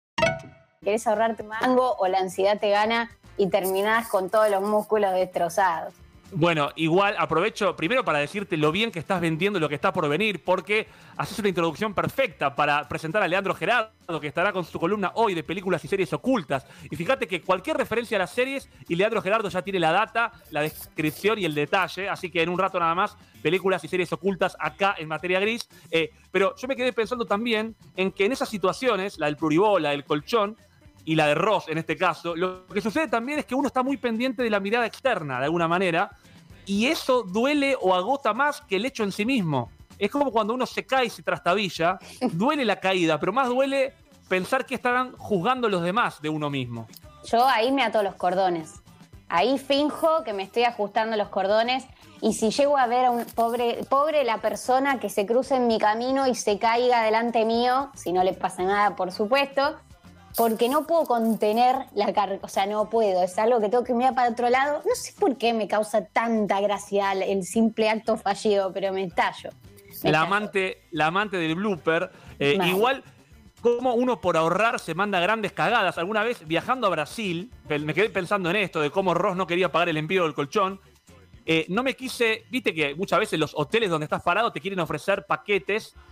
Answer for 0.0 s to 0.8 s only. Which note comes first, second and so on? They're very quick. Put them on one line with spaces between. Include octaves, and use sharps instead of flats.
A#5 E5 F#5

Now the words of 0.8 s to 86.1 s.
Querés ahorrarte mango o la ansiedad te gana y terminás con todos los músculos destrozados. Bueno, igual aprovecho primero para decirte lo bien que estás vendiendo lo que está por venir, porque haces una introducción perfecta para presentar a Leandro Gerardo, que estará con su columna hoy de películas y series ocultas. Y fíjate que cualquier referencia a las series, y Leandro Gerardo ya tiene la data, la descripción y el detalle, así que en un rato nada más, películas y series ocultas acá en materia gris. Eh, pero yo me quedé pensando también en que en esas situaciones, la del pluribol, la del colchón, y la de Ross en este caso, lo que sucede también es que uno está muy pendiente de la mirada externa, de alguna manera, y eso duele o agota más que el hecho en sí mismo. Es como cuando uno se cae y se trastabilla, duele la caída, pero más duele pensar que estarán juzgando los demás de uno mismo. Yo ahí me ato los cordones. Ahí finjo que me estoy ajustando los cordones y si llego a ver a un pobre, pobre la persona que se cruce en mi camino y se caiga delante mío, si no le pasa nada, por supuesto, porque no puedo contener la carga, o sea, no puedo, es algo que tengo que mirar para otro lado. No sé por qué me causa tanta gracia el simple acto fallido, pero me estallo. Me La estallo. amante, la amante del blooper, eh, igual como uno por ahorrar se manda grandes cagadas. Alguna vez viajando a Brasil, me quedé pensando en esto, de cómo Ross no quería pagar el envío del colchón. Eh, no me quise, viste que muchas veces los hoteles donde estás parado te quieren ofrecer paquetes